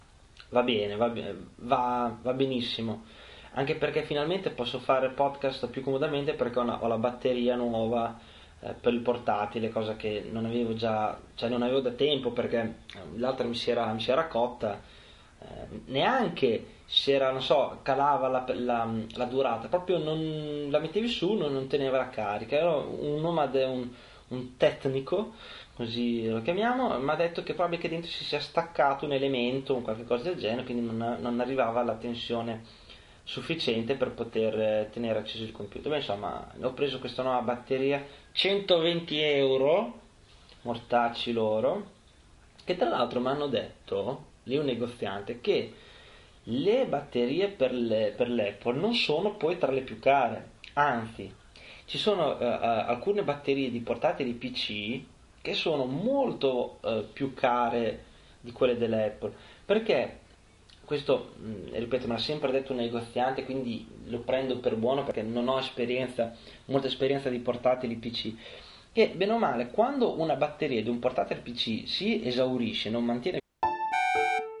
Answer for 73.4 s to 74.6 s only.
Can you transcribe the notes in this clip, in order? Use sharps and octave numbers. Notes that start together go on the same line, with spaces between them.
A5
F#5 G5
A4